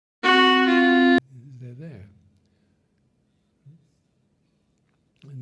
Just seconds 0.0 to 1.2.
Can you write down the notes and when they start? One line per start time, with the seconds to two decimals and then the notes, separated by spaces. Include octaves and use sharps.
0.23 C4 F#4
0.45 C4
0.67 C4 F4
0.89 C4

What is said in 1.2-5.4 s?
they're there. And